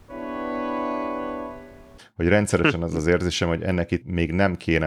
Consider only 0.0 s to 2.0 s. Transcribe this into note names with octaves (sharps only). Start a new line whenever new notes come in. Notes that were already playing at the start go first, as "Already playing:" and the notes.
B3 D4 E4 G4 B4 C#5